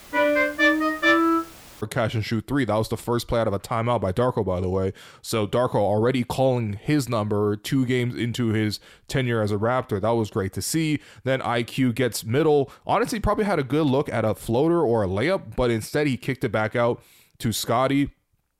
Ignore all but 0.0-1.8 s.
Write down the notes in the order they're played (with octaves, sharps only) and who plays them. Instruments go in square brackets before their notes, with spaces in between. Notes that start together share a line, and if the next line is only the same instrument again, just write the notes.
[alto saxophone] D4 [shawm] B4
[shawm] C5
[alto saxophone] D#4 [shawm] D5
[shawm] D#5
[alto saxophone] E4 [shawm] D5